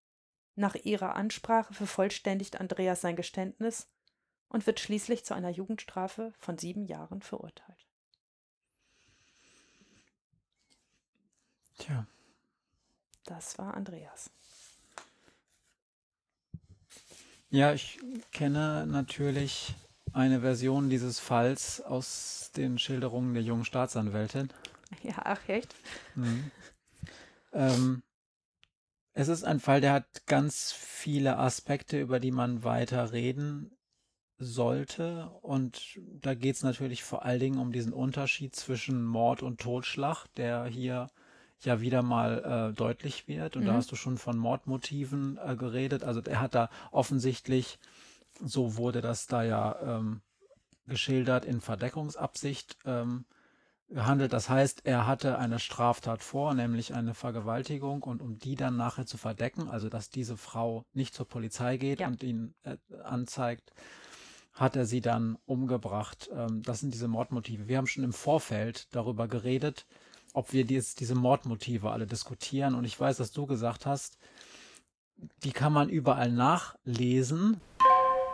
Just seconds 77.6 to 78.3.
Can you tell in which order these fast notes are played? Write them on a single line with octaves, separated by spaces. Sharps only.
C6 C5 F#5